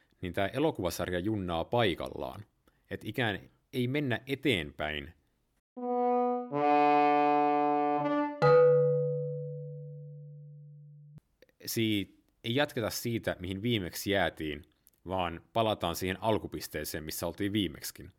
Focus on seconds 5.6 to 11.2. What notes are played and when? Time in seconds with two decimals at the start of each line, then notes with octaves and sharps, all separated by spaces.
5.78 B3
6.53 D3
8.00 D4
8.42 D3 B4 G#5 D#6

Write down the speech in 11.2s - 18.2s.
siitä, ei jatketa siitä, mihin viimeksi jäätiin, vaan palataan siihen alkupisteeseen, missä oltiin viimeksikin.